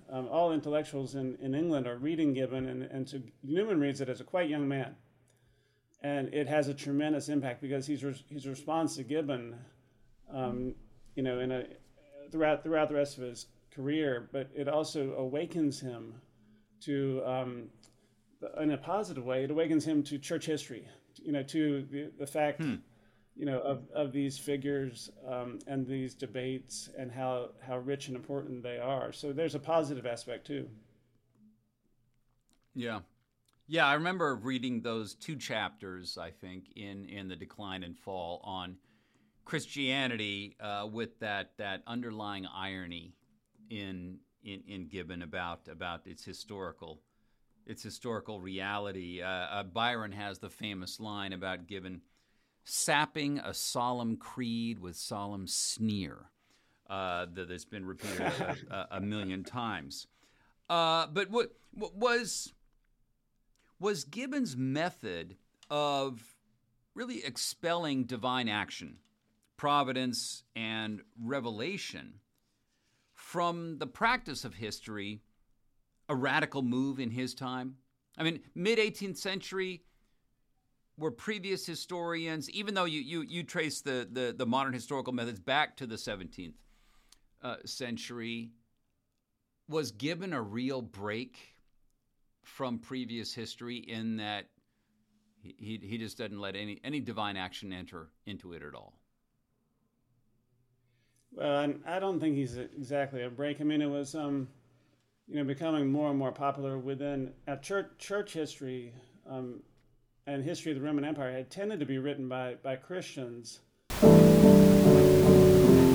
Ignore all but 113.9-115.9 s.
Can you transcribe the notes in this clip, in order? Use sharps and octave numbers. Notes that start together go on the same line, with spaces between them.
G2 E3 A3 D4
G2 E3 A3 D4
F#2 D3 F#3
F#2 D3 F#3
F2 C3 F3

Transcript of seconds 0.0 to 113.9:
Um, all intellectuals in, in England are reading Gibbon, and, and so Newman reads it as a quite young man. And it has a tremendous impact because he's his response to Gibbon, um, you know, in a, throughout throughout the rest of his career, but it also awakens him to, um, in a positive way, it awakens him to church history, you know, to the, the fact hmm you know, of, of these figures um, and these debates and how, how rich and important they are. So there's a positive aspect too. Yeah. Yeah, I remember reading those two chapters, I think, in, in The Decline and Fall on Christianity uh, with that, that underlying irony in, in, in Gibbon about, about its historical its historical reality. Uh, uh, Byron has the famous line about Gibbon sapping a solemn creed with solemn sneer uh, that has been repeated a, a, million times. Uh, but what, what, was was Gibbon's method of really expelling divine action, providence, and revelation from the practice of history a radical move in his time? I mean, mid 18th century, were previous historians, even though you, you, you trace the, the, the modern historical methods back to the 17th uh, century, was Gibbon a real break from previous history in that he, he just doesn't let any, any divine action enter into it at all? Well, I don't think he's exactly a break. I mean, it was, um, you know, becoming more and more popular within uh, church church history. Um, and history of the Roman Empire had tended to be written by, by Christians,